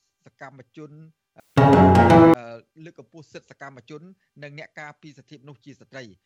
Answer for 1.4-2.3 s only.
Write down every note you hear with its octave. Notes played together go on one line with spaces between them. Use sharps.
C#3
F#2
A#2
E3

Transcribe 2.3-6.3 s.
លើកកម្ពស់សិទ្ធិសកម្មជននិងអ្នកការពារសិទ្ធិមនុស្សជាស្ត្រី